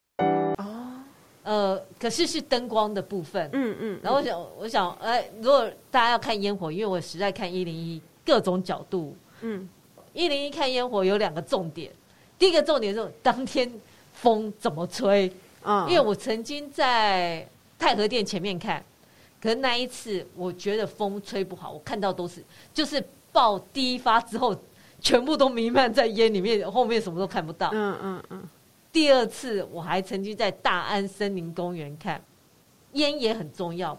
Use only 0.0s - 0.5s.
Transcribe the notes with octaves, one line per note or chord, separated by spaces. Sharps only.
E3 G3 D4 F#5